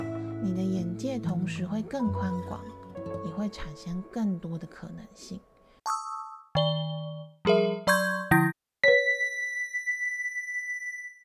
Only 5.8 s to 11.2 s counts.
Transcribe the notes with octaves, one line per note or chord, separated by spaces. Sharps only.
A5 C#6 D#6 E6
D#3 D5 G7
F3 G3 G#4 A#4 E5
F#3 D5 C6 C#6 G6 G#6
D3 F3 E4 G6 A#6
B4 C#5 B6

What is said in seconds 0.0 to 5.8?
你的眼界同时会更宽广，也会产生更多的可能性。